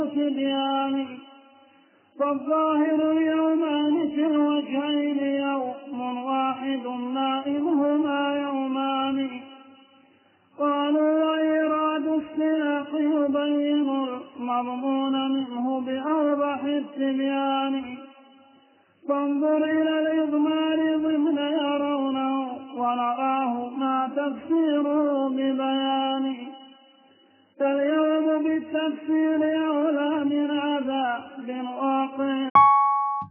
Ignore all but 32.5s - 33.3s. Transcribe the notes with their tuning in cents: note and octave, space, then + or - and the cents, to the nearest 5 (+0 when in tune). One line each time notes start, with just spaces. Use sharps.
G#5 +20 C#6 +5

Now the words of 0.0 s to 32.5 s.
تبيان. فالظاهر اليومان في الوجهين يوم واحد نائمهما يومان. قالوا وإيراد السياق يبين المضمون منه بأوضح التبيان فانظر إلى الإضمار ضمن يرونه ونراه ما تفسيره ببيان. فاليوم بالتفسير أولى من عذاب واقع